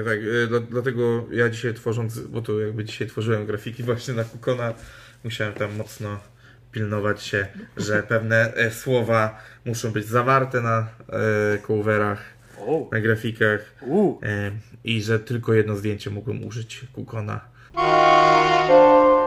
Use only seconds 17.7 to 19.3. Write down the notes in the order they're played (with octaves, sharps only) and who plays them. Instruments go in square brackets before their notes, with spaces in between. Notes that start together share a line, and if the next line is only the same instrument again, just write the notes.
[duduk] D#3 [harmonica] F4 F#4 [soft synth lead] C#6
[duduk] D4 [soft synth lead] C5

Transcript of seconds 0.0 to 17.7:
tak. E, Dla, dlatego ja dzisiaj tworząc, bo to jakby dzisiaj tworzyłem grafiki właśnie na Kukona, musiałem tam mocno pilnować się, że pewne e, słowa muszą być zawarte na e, coverach, na grafikach e, i że tylko jedno zdjęcie mogłem użyć Kukona.